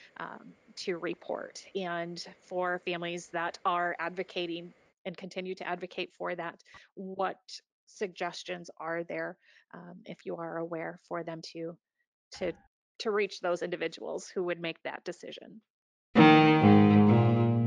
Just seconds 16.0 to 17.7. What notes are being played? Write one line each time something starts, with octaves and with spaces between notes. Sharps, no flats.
D#3
G#2
A#2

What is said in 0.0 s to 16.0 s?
um, to report? And for families that are advocating and continue to advocate for that, what suggestions are there, um, if you are aware, for them to to to reach those individuals who would make that decision?